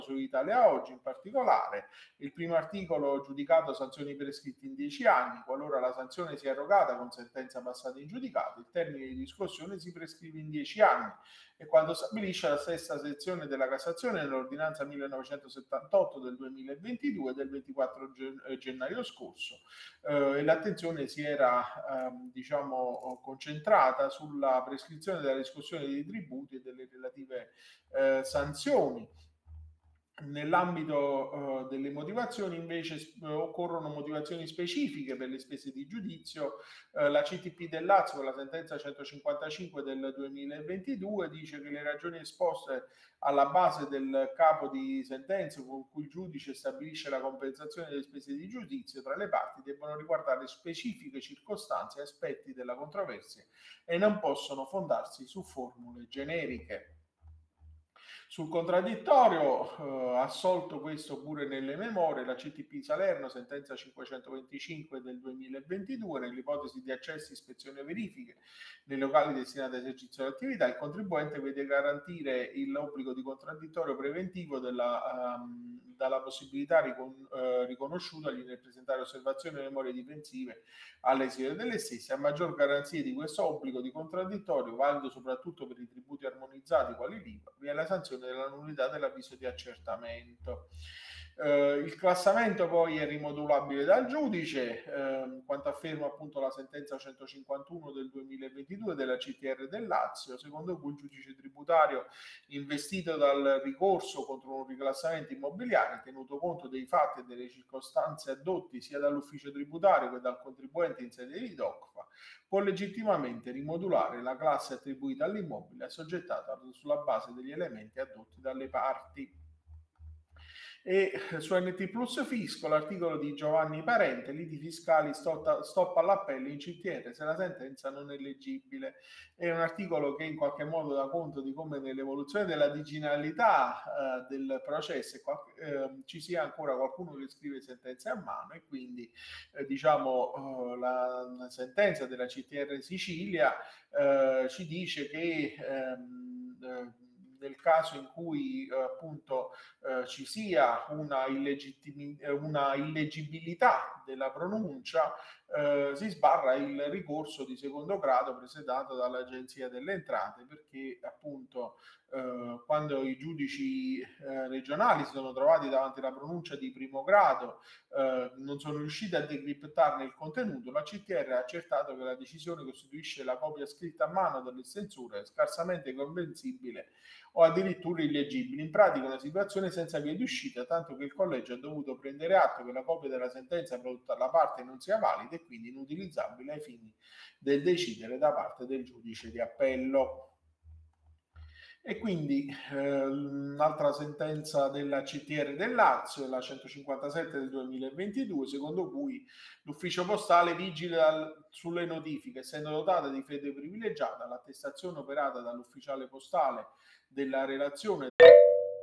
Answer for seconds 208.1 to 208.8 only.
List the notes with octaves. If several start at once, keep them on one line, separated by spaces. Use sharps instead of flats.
B4 C5 D5 E5